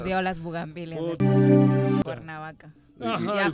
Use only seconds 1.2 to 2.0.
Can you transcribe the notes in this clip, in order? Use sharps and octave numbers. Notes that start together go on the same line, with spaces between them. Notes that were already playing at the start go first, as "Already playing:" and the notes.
Already playing: C3 G3 D4 G4 D5